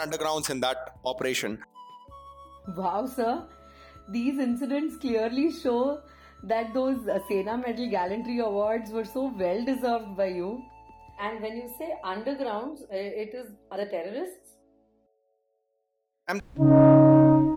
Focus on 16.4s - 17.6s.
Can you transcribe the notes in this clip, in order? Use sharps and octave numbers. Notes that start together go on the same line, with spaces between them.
C#3 C#4 D#4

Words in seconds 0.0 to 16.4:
undergrounds in that operation. Wow, sir. These incidents clearly show that those uh, Sena Medal Gallantry Awards were so well deserved by you. And when you say undergrounds, uh, it is are the terrorists? And